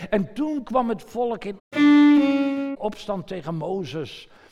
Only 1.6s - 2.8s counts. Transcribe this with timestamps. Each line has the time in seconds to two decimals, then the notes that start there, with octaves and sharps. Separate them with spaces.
1.74 D4
2.20 C#4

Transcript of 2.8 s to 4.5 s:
opstand tegen Mozes.